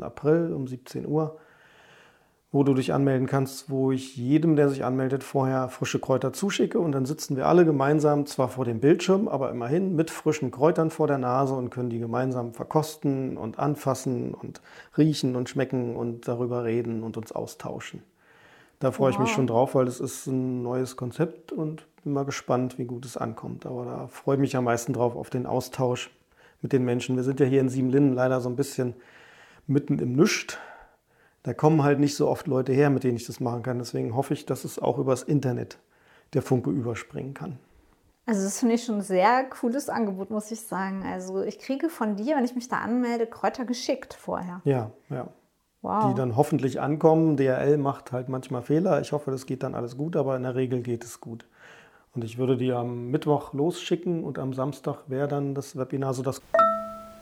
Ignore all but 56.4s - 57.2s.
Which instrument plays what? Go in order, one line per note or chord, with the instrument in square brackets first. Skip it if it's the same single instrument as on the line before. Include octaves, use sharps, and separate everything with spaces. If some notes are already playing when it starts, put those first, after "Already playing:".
[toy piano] E5 E6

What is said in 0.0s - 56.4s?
April um 17 Uhr wo du dich anmelden kannst, wo ich jedem, der sich anmeldet, vorher frische Kräuter zuschicke und dann sitzen wir alle gemeinsam zwar vor dem Bildschirm, aber immerhin mit frischen Kräutern vor der Nase und können die gemeinsam verkosten und anfassen und riechen und schmecken und darüber reden und uns austauschen. Da freue wow. ich mich schon drauf, weil es ist ein neues Konzept und bin mal gespannt, wie gut es ankommt. Aber da freue ich mich am meisten drauf auf den Austausch mit den Menschen. Wir sind ja hier in Siebenlinden leider so ein bisschen mitten im Nüscht da kommen halt nicht so oft Leute her, mit denen ich das machen kann. Deswegen hoffe ich, dass es auch übers Internet der Funke überspringen kann. Also das finde ich schon ein sehr cooles Angebot, muss ich sagen. Also ich kriege von dir, wenn ich mich da anmelde, Kräuter geschickt vorher. Ja, ja. Wow. Die dann hoffentlich ankommen. DRL macht halt manchmal Fehler. Ich hoffe, das geht dann alles gut, aber in der Regel geht es gut. Und ich würde die am Mittwoch losschicken und am Samstag wäre dann das Webinar, sodass